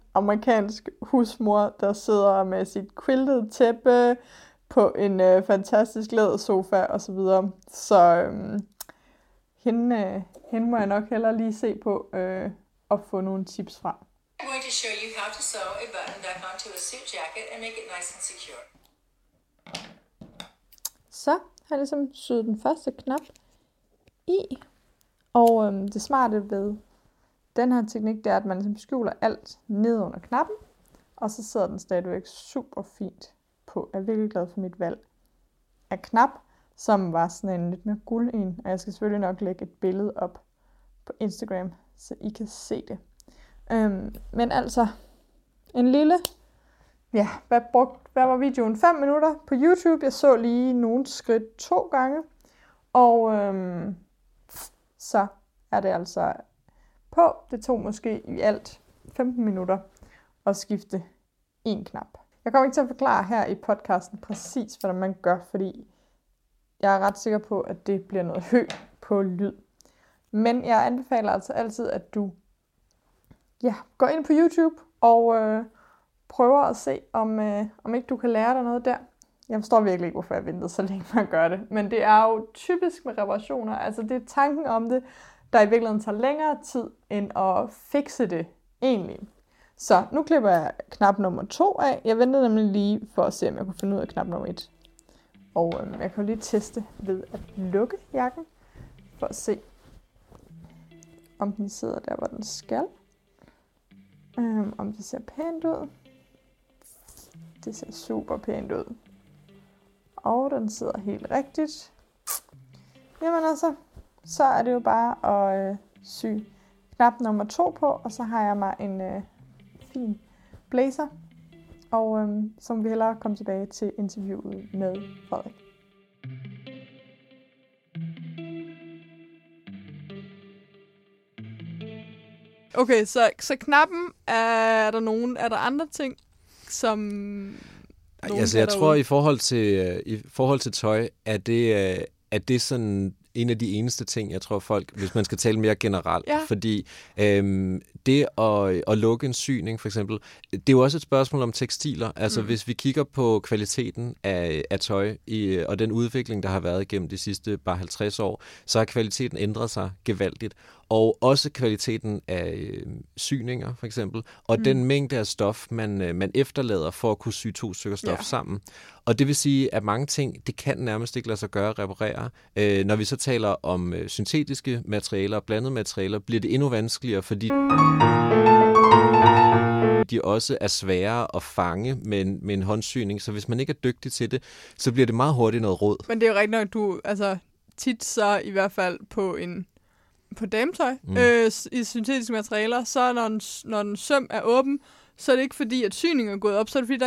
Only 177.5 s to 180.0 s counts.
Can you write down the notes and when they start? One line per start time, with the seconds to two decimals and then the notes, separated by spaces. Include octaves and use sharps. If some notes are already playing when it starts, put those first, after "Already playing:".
Already playing: C#4
177.70 D#2 D#6
177.78 C#6
178.00 A#2 A#5
178.31 A3
178.46 A5
178.61 A3
178.75 C#6
178.84 C6
178.91 A#2 A#5
179.13 A5
179.22 A#2 A#5
179.37 A5
179.52 A#2
179.82 A3